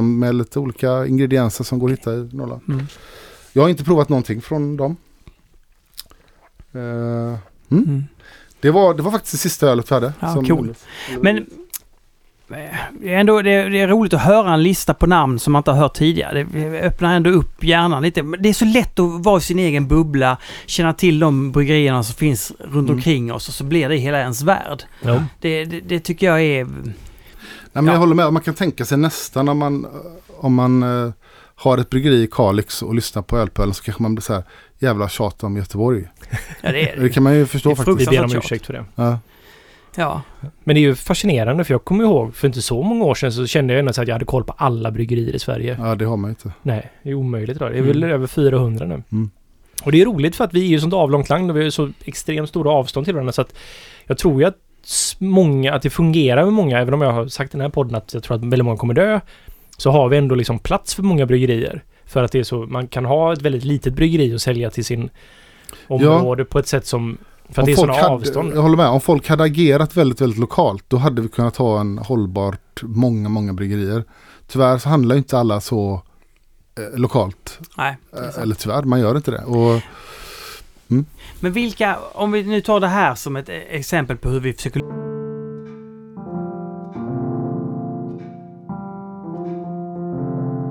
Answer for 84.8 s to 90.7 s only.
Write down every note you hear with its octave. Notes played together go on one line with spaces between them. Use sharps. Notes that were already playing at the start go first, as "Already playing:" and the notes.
Already playing: D3 A3
A3
G3
F3
G3
A#2
C3
D3
E3
F3
G3
E3
F3
F3
F3
C3
D3
C3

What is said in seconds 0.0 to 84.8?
de med lite olika ingredienser som går att hitta i Norrland. Mm. Jag har inte provat någonting från dem. Eh, Mm. det, var, det var faktiskt det sista ölet vi hade. Ja, cool. Men eh, det är, ändå, det, är, det är roligt att höra en lista på namn som man inte har hört tidigare. Det öppnar ändå upp hjärnan lite. Men Det är så lätt att vara i sin egen bubbla, känna till de bryggerierna som finns runt Mm. omkring oss och så blir det hela ens värld. Ja. Det, det, det tycker jag är... Nej, men Ja. Jag håller med. Man kan tänka sig nästan om man, om man eh, har ett bryggeri i Kalix och lyssnar på ölpölen så kanske man blir så här jävla tjat om Göteborg. Ja, det är Det kan man ju förstå Det faktiskt. Vi ber om ursäkt för det. Ja. Ja. Men det är ju fascinerande för jag kommer ihåg för inte så många år sedan så kände jag ändå att jag hade koll på alla bryggerier i Sverige. ja, det har man inte. Nej, det är omöjligt idag. Det är väl Mm. över 400 nu. Mm. Och det är roligt för att vi är ju sånt avlångt land och vi har ju så extremt stora avstånd till varandra så att jag tror ju att många, att det fungerar med många, även om jag har sagt i den här podden att jag tror att väldigt många kommer dö, så har vi ändå liksom plats för många bryggerier. För att det är så, man kan ha ett väldigt litet bryggeri och sälja till sin område på ett sätt som, för att det är sådana hade, avstånd. Jag håller med. Om folk hade agerat väldigt, väldigt lokalt då hade vi kunnat ha en hållbart många, många bryggerier. Tyvärr så handlar inte alla så eh, lokalt. Nej, Eh, eller tyvärr, man gör inte det. Och, Men vilka, om vi nu tar det här som ett exempel på hur vi försöker